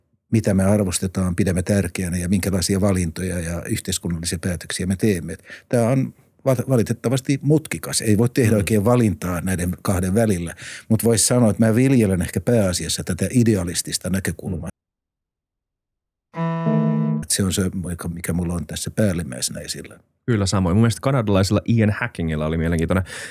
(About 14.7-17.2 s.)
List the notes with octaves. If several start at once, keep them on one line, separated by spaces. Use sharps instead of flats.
E3
D#3 A3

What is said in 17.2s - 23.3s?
Että se on se, mikä mulla on tässä päällimmäisenä esillä. Kyllä samoin. Mun mielestä kanadalaisella Ian Hackingilla oli mielenkiintoinen